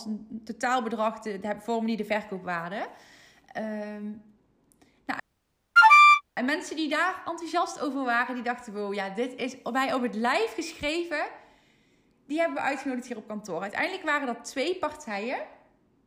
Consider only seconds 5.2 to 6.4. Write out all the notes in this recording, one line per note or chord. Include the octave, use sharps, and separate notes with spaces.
F6
A5
D6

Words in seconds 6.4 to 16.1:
en mensen die daar enthousiast over waren, die dachten: wow, ja, dit is wij op het lijf geschreven. Die hebben we uitgenodigd hier op kantoor. Uiteindelijk waren dat twee partijen.